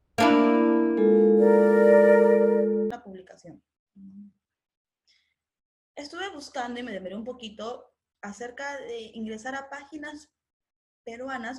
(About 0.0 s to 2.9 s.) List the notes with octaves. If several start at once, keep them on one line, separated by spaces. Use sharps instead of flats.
A#3 D4 E4
G#3 F4 A4
A#4 D5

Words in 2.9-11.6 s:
la publicación. Estuve buscando y me demoré un poquito acerca de ingresar a páginas peruanas